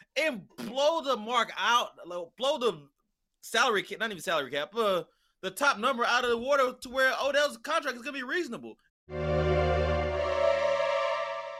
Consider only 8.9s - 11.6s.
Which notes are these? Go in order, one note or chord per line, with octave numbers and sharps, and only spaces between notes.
D#2 F#4 C5 D5 F5
C#5 D5 E5 A#5 C6 D6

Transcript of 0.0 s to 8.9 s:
and blow the mark out, blow the salary cap, not even salary cap, uh, the top number out of the water to where Odell's contract is gonna be reasonable.